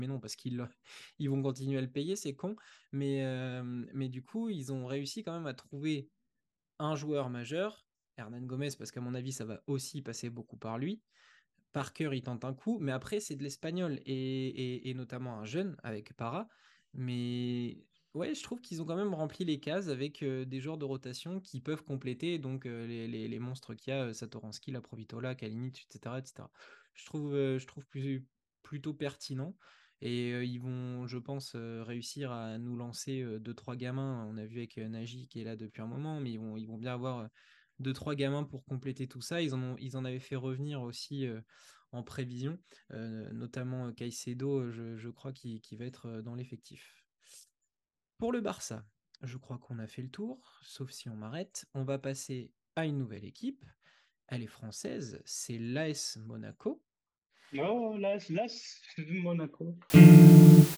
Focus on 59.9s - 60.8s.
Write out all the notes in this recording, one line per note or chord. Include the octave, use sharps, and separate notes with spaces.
D3 D#3 F3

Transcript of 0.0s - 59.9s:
mais non, parce qu'ils ils vont continuer à le payer, c'est con. Mais, euh, mais du coup, ils ont réussi quand même à trouver un joueur majeur, Hernan Gomez, parce qu'à mon avis, ça va aussi passer beaucoup par lui. Parker, il tente un coup, mais après, c'est de l'espagnol et, et- et notamment un jeune avec Para. Mais ouais, je trouve qu'ils ont quand même rempli les cases avec euh, des joueurs de rotation qui peuvent compléter donc euh, les, les- les monstres qu'il y a, euh, Satoransky, la Provitola, Kalinic, etc., etc. Je trouve, je trouve plutôt pertinent. Et ils vont, je pense, réussir à nous lancer euh, deux, trois gamins. On a vu avec Nagy qui est là depuis un moment, mais ils vont, ils vont bien avoir deux, trois gamins pour compléter tout ça. Ils en, ont- ils en avaient fait revenir aussi en prévision, notamment Caicedo, je, je crois, qui, va être dans l'effectif. Pour le Barça, je crois qu'on a fait le tour, sauf si on m'arrête. On va passer à une nouvelle équipe. Elle est française, c'est l'AS Monaco. Oh, c'est Monaco.